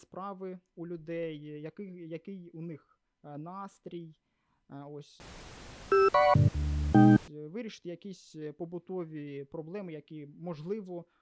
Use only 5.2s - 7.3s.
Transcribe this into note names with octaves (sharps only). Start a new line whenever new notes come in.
G4 E6
D5 F#5 B5 C#6
G2 A#2 D3
D2
B2 G#3 D#4 G5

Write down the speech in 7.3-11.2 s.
Вирішити якісь побутові проблеми, які, можливо,